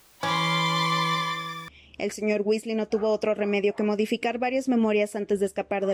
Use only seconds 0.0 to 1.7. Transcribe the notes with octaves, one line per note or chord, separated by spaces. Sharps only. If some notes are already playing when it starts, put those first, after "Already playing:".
E3 C#4 B5 C6 D6 A6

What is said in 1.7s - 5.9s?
El señor Weasley no tuvo otro remedio que modificar varias memorias antes de escapar de